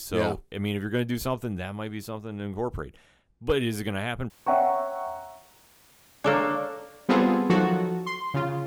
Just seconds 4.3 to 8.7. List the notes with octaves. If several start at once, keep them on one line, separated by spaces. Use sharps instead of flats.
C#5 E5 F#5 G5 A#5 C#6
A#3 D4 A4 C#5
G3 B3 C4 F4 G#4 A4
D#3 F3 F#3 F#4 A4
C6
C#3 F4